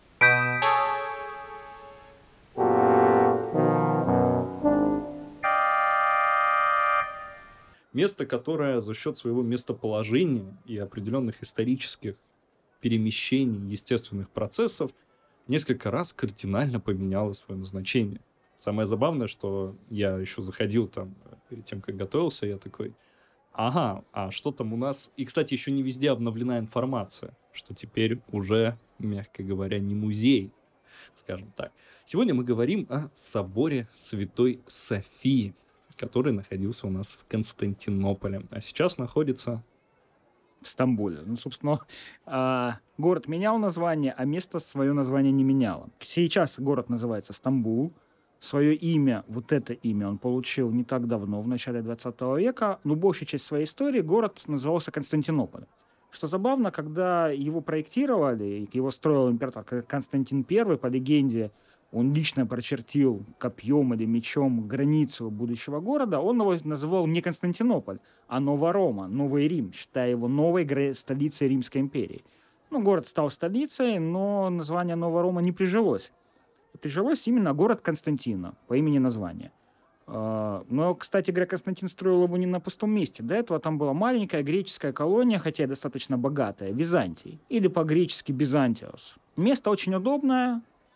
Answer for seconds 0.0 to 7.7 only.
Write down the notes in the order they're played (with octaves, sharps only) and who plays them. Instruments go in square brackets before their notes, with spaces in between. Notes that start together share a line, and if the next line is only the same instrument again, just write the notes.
[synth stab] B2 D#6 E7 [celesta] G6 B6 D7
[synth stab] G#4 A4 C#5
[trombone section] F#2 A#2 B3 F#4 G4 A4
B2 D#3 F3
F#2 B2
G#1 D4
[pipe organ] D5 D#5 F5 G5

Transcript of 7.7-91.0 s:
Место, которое за счет своего местоположения и определенных исторических перемещений, естественных процессов– несколько раз кардинально поменяла свое назначение. Самое забавное, что я еще заходил там перед тем, как готовился, я такой, ага, а что там у нас? И, кстати, еще не везде обновлена информация, что теперь уже, мягко говоря, не музей, скажем так. Сегодня мы говорим о соборе Святой Софии, который находился у нас в Константинополе, а сейчас находится в Стамбуле. Ну, собственно, а, город менял название, а место свое название не меняло. Сейчас город называется Стамбул. Свое имя, вот это имя, он получил не так давно, в начале 20 века, но большая часть своей истории город назывался Константинополь. Что забавно, когда его проектировали, его строил император Константин I, по легенде, он лично прочертил копьем или мечом границу будущего города, он его называл не Константинополь, а Новорома, Новый Рим, считая его новой столицей Римской империи. Ну, город стал столицей, но название Новорома не прижилось. Прижилось именно город Константина по имени названия. А, но, кстати говоря, Константин строил его не на пустом месте. До этого там была маленькая греческая колония, хотя и достаточно богатая, Византий, или по-гречески Бизантиос. Место очень удобное,